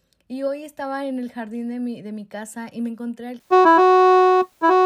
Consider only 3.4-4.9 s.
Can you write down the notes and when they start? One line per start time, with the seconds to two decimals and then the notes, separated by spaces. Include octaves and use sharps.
3.51 F#4
3.65 E4
3.77 F#4
4.62 E4
4.69 F#4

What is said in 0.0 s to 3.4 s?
Y hoy estaba en el jardín de mi, de mi casa y me encontré el